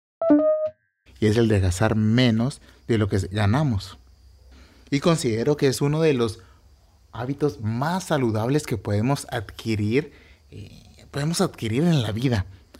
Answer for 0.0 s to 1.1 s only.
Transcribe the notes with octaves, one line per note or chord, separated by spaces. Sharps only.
E5
D4
D#5